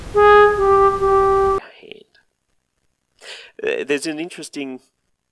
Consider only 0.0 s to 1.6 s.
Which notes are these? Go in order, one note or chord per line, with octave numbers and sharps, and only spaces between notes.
G#4
G4
G4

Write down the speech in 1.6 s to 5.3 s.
hand. Uh, there's an interesting